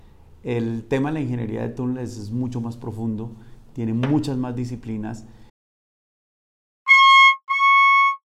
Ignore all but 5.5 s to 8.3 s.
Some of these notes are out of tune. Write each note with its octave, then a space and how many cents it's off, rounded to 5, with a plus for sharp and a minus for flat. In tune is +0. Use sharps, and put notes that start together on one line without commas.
C#6 -40
C#6 -10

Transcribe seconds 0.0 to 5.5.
El tema de la ingeniería de túneles es mucho más profundo, tiene muchas más disciplinas